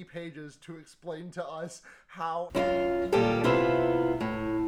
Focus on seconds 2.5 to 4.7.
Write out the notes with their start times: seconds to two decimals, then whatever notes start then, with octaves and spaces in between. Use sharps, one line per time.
2.55 F#2 E4 F4 F5
3.12 A#2 D#3 G3 F4 G4 A4
3.43 C3 B3 E4 F4 E5 F5
4.21 A2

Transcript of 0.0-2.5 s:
pages to explain to us how